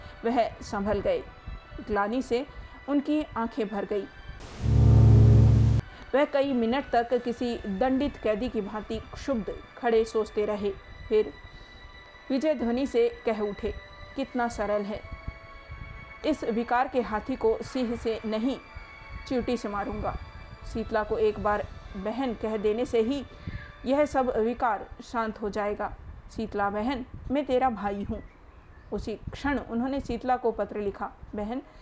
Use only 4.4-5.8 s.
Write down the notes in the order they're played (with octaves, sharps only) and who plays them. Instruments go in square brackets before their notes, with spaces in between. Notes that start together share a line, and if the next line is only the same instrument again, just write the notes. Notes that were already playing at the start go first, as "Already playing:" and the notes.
[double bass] C#2 A2